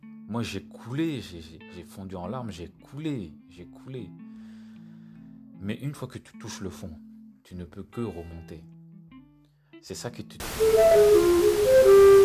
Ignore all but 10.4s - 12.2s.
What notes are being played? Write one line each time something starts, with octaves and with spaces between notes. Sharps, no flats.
A4
E5
G#4
F4
G#4
C5
G4